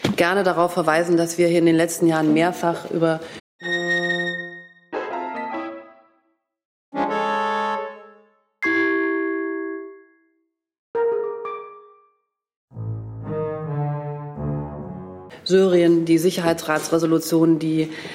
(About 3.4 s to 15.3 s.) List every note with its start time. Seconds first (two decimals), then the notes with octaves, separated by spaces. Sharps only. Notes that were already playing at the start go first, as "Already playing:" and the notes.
3.64 F3 A#6
4.93 D#4 F#4 G#4 A4 B4 C5
5.10 C4 F4 E5 F5 A5 A#5
5.34 A#3 D#5 A5 B6
5.50 E4 C#5 G5 D#6
6.95 F3 G#3 C#4 D4
7.10 G#3 A4 C#5
8.63 E4 G4 C#6 G#6 C7
10.95 A#4
11.12 G#4
11.23 D6
11.45 D6
12.74 A1
13.26 D#3
13.68 D3
14.38 D2
14.83 F#2